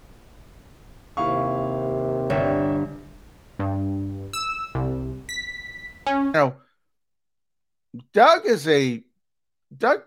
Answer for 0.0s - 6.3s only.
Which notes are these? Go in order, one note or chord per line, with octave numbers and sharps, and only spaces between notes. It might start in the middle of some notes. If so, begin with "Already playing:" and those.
D#2 C3 E4 F5 C#6
G1 C#5 E5 G5
G2
E6
C2
B6
C#4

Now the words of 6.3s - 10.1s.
know, Doug is a Doug